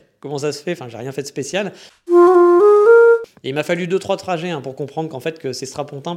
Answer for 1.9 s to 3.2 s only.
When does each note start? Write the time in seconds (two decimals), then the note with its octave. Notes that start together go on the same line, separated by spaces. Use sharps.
2.09 F4
2.27 F#4
2.35 F4
2.60 G#4
2.86 A#4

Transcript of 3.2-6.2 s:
Et il m'a fallu deux, trois trajets hein, pour comprendre qu'en fait, que ces strapontins,